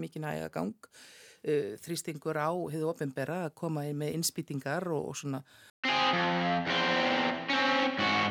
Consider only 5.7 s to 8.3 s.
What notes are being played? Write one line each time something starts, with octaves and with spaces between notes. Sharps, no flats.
C4 G#4
F2
E2 C4
C4 C#4
G#2 F#4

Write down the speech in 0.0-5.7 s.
mikið næga gang uh, þrýstingur á hefðu ofinbera að koma með innspýtingar og, og svona